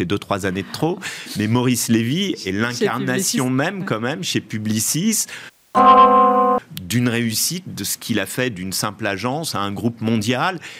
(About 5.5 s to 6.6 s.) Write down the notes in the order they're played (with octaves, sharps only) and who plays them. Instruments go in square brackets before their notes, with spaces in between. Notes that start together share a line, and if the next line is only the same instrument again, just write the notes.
[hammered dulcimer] G#3 B3 C4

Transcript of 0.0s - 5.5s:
2-3 années de trop, mais Maurice Lévy est l'incarnation même quand même chez Publicis